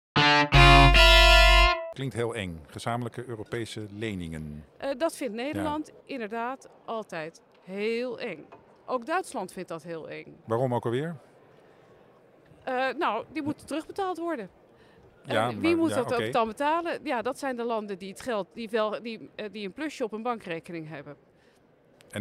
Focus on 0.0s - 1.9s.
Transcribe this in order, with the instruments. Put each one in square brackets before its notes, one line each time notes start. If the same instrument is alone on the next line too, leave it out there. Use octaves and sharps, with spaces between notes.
[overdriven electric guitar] D3 D4
[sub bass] G1 [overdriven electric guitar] C#3 [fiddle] F4
[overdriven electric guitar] F4 [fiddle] E5 B5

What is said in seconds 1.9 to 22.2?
klinkt heel eng. Gezamenlijke Europese leningen. Dat vindt Nederland inderdaad altijd heel eng. Ook Duitsland vindt dat heel eng. Waarom ook alweer? Eh, nou, die moeten terugbetaald worden. Ja, En wie maar- moet ja, dat ook dan betalen? Ja, dat zijn de landen die het geld, die, wel, die, eh, die een plusje op een bankrekening hebben. En